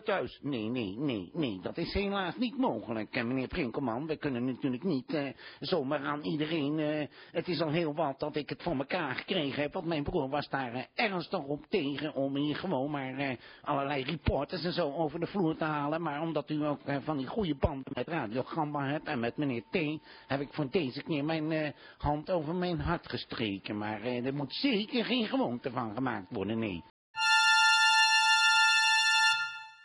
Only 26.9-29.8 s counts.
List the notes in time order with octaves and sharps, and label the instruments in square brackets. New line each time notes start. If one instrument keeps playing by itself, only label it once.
[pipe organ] A5 F6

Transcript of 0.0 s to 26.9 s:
thuis? Nee, nee, nee, nee, dat is helaas niet mogelijk, meneer Prinkelman. We kunnen natuurlijk niet zomaar aan iedereen... het is al heel wat dat ik het voor elkaar gekregen heb, want mijn broer was daar ernstig op tegen... om hier gewoon maar allerlei reporters en zo over de vloer te halen. Maar omdat u ook van die goede banden met Radio Gamba hebt en met meneer T... heb ik voor deze keer mijn eh, hand over mijn hart gestreken. Maar eh, er moet zeker geen gewoonte van gemaakt worden, nee.